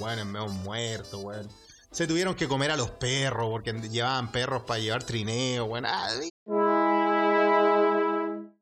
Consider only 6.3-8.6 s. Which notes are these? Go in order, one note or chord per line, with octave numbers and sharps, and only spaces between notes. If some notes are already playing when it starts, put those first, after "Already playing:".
G#3 E4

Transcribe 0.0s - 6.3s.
weones medio muertos, weón. Se tuvieron que comer a los perros porque llevaban perros para llevar trineo, weón. Ah,